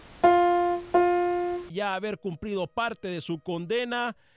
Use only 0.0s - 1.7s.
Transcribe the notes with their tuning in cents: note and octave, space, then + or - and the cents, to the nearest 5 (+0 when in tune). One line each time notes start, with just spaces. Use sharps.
F4 +5
F4 +15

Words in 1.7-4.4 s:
ya haber cumplido parte de su condena.